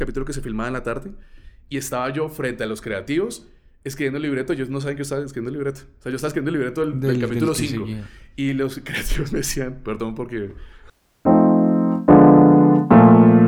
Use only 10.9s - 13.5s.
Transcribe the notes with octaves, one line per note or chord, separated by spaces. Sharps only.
F3 A3 C4 D#4
D3 F3 G#3 B3 D4
A#2 F3 A3